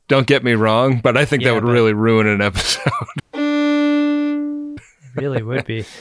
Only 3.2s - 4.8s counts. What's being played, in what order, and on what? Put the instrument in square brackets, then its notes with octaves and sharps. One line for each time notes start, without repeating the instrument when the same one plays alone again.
[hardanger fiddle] D4